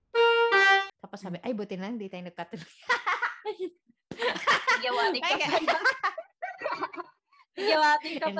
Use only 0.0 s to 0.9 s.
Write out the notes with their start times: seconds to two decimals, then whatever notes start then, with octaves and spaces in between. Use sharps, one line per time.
0.15 A#4
0.52 G4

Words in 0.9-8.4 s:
Tapos sabi, ay, buti na, hindi tayo nagkatuloy. Gawating ka pa. Gawating ka pa.